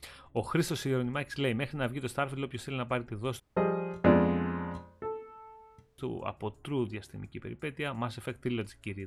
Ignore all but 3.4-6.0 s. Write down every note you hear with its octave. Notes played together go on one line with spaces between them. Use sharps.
F3 G3 G#4 D#5
F2 G#3 B3 D4 F4 D5
A4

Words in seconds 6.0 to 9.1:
του από true διαστημική περιπέτεια, Mass Effect Trilogy, κύριε.